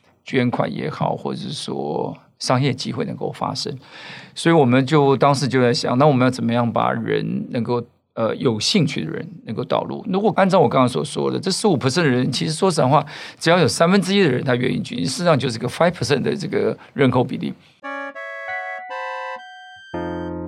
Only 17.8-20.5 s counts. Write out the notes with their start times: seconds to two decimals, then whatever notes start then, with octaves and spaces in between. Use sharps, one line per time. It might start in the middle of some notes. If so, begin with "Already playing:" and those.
17.83 C#4 C#5 D5
18.15 C#5 E5
18.48 F#5 B6
18.90 C5 A5 B5
19.38 G6
19.94 F2 F3 D#4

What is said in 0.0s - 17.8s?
捐款也好，或者是说。商业机会能够发生，所以我们就当时就在想，那我们要怎么样把人能够呃有兴趣的人能够导入？如果按照我刚刚所说的，这十五 percent 的人，其实说实话，只要有三分之一的人他愿意去，事实上就是个 five percent 的这个人口比例。